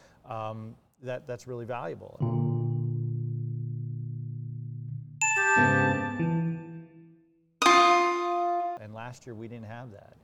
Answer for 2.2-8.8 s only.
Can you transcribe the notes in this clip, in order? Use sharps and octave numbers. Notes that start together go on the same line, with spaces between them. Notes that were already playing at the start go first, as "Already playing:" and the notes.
A#2 D3
A5 E7
G4
G#2 C#3 B3
E3
F4 D#6